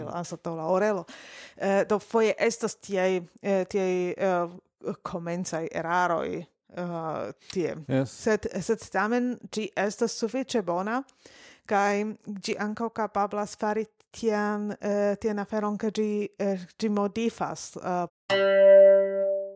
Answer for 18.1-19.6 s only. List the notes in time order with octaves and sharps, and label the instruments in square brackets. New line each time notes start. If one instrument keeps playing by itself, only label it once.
[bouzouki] G3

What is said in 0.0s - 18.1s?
iel anstataŭ la orelo eh, do foje estas tiaj eh, tiaj eh, komencaj eraroj uh, tie yes. sed sed tamen ĝi estas sufiĉe bona kai gi ankaŭ kapablas fari tian, uh, eh, tian aferon, ke gi, uh, gi modifas uh,